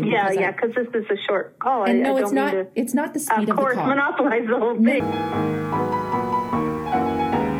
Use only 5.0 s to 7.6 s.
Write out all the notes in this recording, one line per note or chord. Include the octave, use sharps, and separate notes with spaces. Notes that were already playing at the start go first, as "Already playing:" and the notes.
Already playing: G#2 E3 A#3 G#5
G#5
G#2 D#3 A#3
G#2 F#3 B3 B5
B5
A#2 F#3 B3 B5
B5
D#2 D#3 A#3 C#6
G#5
F#2 E3 A#3 F#5
G#5
G#5
D#2 C#3 G#3 B3 A#5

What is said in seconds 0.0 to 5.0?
Yeah, because yeah, because this is a short call. and I, no, I it's don't to, it's not the speed of of, course, the call. monopolize the whole thing.